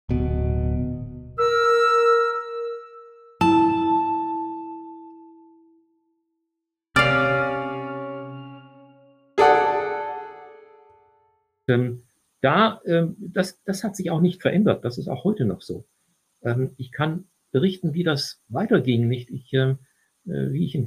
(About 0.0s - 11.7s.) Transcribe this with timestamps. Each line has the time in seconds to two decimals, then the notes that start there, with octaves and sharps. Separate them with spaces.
0.09 D1 B2
1.38 A#4 E6
3.41 E4 A5
6.96 C3 C#4 D5 F5 F6
9.38 G#4 A4 D5 F#5